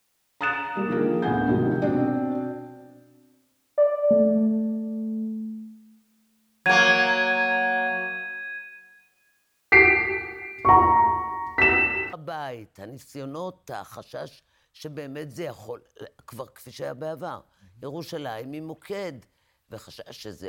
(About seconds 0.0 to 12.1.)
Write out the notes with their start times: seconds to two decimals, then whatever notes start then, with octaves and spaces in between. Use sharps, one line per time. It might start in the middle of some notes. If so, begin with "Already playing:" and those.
0.41 A#5 D#6 F#6 A6 E7
0.76 G3 A#3
0.89 D3 D#3 F3 A#3 G#4 A#4
1.22 D2 A2 B3 F#5 G#5 G6
1.49 G#2 C3 D#3 F3 F#3
1.82 B2 C4 D4
3.78 D5
4.11 A3
6.66 F#3 A#3 G#6 D#7
9.72 B6 C7 D7
10.65 A#5 C#6
11.58 B6 E7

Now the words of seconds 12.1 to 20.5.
הבית, הניסיונות, החשש שבאמת זה יכול, כבר כפי שהיה בעבר. ירושלים היא מוקד, וחשש שזה